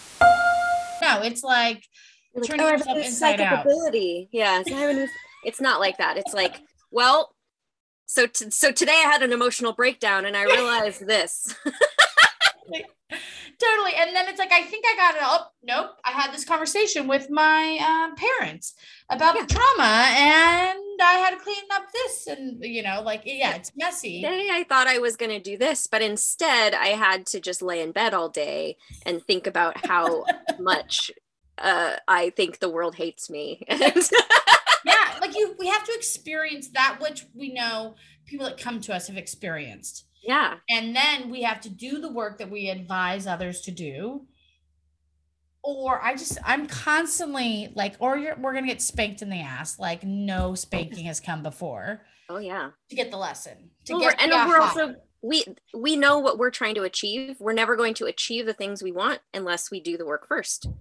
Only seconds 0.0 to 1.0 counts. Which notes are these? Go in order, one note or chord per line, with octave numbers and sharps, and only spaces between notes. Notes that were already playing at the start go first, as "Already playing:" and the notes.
F5